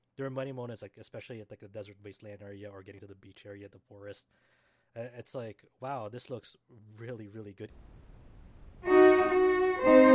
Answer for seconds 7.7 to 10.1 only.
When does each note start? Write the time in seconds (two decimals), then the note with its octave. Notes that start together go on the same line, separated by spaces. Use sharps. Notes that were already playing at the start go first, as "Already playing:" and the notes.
8.85 D#4 F#4
9.28 F#4
9.82 C4 D#4 C5